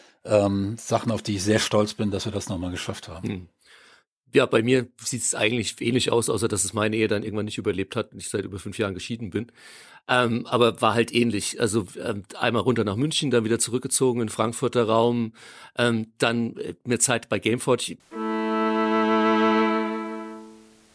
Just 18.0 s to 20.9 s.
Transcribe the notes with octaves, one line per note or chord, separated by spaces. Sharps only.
A3 E4